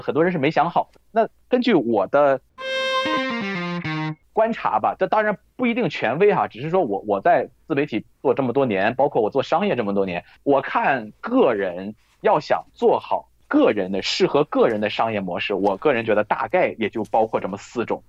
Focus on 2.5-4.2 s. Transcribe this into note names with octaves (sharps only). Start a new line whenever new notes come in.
C5
D#4
C4
A#3
G3
F3
D#3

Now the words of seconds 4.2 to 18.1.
观察吧，这当然不一定权威哈，只是说我我在自媒体做这么多年，包括我做商业这么多年，我看个人要想做好个人的适合个人的商业模式，我个人觉得大概也就包括这么四种。